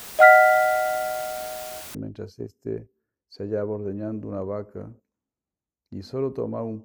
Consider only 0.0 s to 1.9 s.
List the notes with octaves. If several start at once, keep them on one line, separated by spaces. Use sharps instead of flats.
D#5 F#5 F6 B6